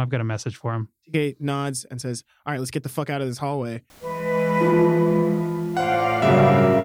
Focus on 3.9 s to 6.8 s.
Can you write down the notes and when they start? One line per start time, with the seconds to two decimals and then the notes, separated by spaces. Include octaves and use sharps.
4.02 E3 G#3 B4
4.61 F3
5.77 A2 C5 D5 F5 F#5
6.22 G2 C#3 F#3 A#4 E5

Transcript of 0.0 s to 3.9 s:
I've got a message for him." TK nods and says, "All right, let's get the fuck out of this hallway.